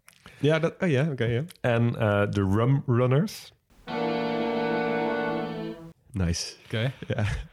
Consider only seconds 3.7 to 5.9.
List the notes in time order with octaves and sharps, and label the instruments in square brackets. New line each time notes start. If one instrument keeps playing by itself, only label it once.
[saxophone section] A#2 D4 F#5 [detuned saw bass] E3 [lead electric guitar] A3 [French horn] A#3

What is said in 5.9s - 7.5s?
Nice. Oké. Ja.